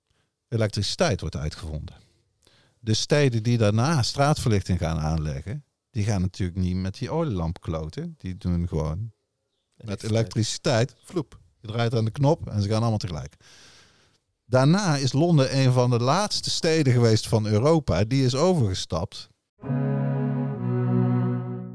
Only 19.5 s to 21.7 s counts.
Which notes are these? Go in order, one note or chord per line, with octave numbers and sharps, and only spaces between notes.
C#3 G#3 B3
B2 F#3 B3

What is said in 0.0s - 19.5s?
Elektriciteit wordt uitgevonden. De steden die daarna straatverlichting gaan aanleggen, die gaan natuurlijk niet met die olielamp kloten. Die doen gewoon met elektriciteit. Vloep. Je draait aan de knop en ze gaan allemaal tegelijk. Daarna is Londen een van de laatste steden geweest van Europa die is overgestapt